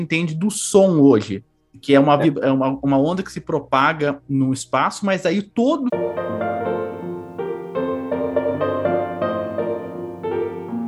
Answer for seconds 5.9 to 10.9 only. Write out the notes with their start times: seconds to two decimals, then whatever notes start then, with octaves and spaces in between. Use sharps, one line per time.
5.92 F3 A#4 D5
6.17 C5 D#5
6.29 A2
6.41 D5 F5
6.60 A#4
6.65 F3 A4 C5
7.02 F3
7.38 F3 G4 A#4
7.75 F2 A4 C5
8.11 F2 A#4 D5
8.36 A#4 D5
8.48 D3
8.61 C5 D#5
8.85 F3 D5 F5
9.21 A2 C5 D#5
9.58 F3 A#4 D5
9.95 F3
10.23 A4
10.31 F3 G4 A#4
10.68 A#2